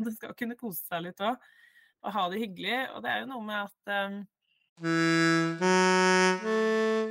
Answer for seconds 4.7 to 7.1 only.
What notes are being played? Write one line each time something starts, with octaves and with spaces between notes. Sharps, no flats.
E3
F#3
A3